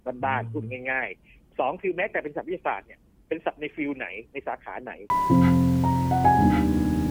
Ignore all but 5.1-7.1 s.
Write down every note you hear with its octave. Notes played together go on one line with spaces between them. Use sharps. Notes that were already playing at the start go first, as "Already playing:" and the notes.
Already playing: B5
F2 C3 F3
A#5
F#5
G#5
D#2 D#3 G3 B3 D4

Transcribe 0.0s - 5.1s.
บ้านๆพูดง่ายๆสองคือแม้แต่เป็นศัพท์วิทยาศาสตร์เนี่ยเป็นศัพท์ในฟิลไหนในสาขาไหน